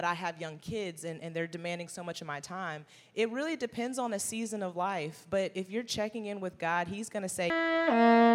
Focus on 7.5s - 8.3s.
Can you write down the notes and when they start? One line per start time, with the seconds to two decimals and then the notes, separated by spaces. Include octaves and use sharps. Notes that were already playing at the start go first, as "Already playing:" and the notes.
Already playing: E4
7.91 A#3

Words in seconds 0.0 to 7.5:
I have young kids and, and they're demanding so much of my time. It really depends on the season of life. But if you're checking in with God, He's going to say,